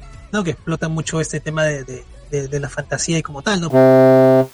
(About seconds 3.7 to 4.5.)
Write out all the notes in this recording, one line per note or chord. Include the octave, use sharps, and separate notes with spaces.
C3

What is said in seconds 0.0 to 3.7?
¿no? Que explotan mucho este tema de, de, de- de la fantasía y como tal, ¿no?